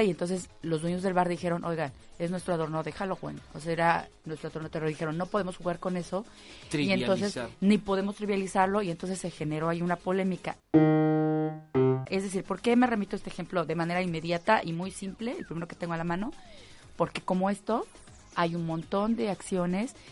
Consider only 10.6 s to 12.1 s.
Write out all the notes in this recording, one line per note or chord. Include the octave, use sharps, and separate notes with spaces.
D#3
C3